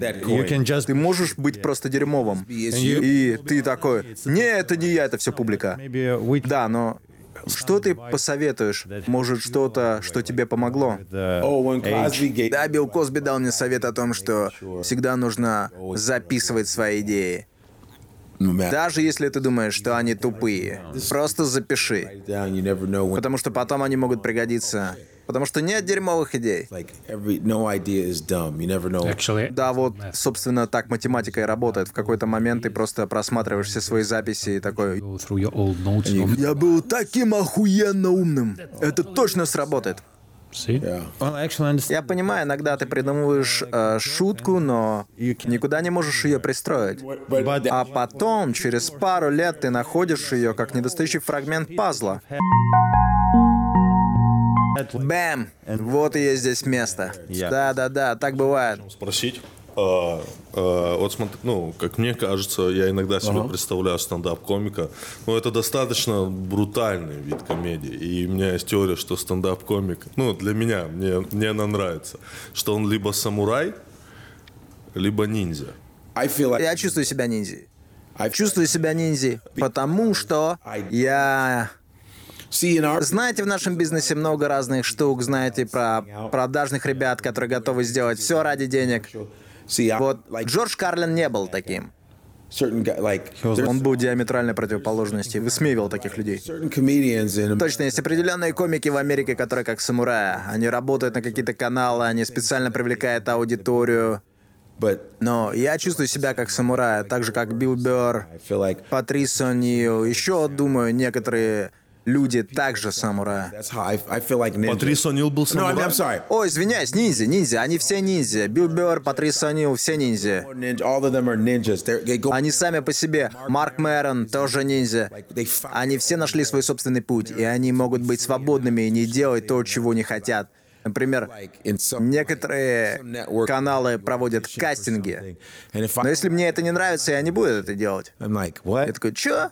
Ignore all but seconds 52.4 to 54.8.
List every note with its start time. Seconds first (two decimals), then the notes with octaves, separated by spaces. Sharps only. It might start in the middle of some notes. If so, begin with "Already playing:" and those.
Already playing: F#3 A#5 C6
52.52 A#2 A#5
52.73 F#5
52.93 A#1 G#5
53.34 A#3
53.75 F#3 A#5
54.16 A#2
54.57 C6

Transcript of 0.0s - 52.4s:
You can just Ты можешь быть просто дерьмовым. You. И ты такой, не, это не я, это все публика. we Да, но что ты посоветуешь? Может, что-то, что тебе помогло? Oh, Да, Билл Косби дал мне совет о том, что всегда нужно записывать свои идеи. Matter Даже если ты думаешь, что они тупые. Просто запиши. Потому что потом они могут пригодиться. Потому что нет дерьмовых идей. Actually, Да, вот, собственно, так математика и работает. В какой-то момент ты просто просматриваешь все свои записи и такой... Я был таким охуенно умным. Это точно сработает. Я понимаю, иногда ты придумываешь э, шутку, но никуда не можешь ее пристроить. А потом, через пару лет, ты находишь ее как недостающий фрагмент пазла.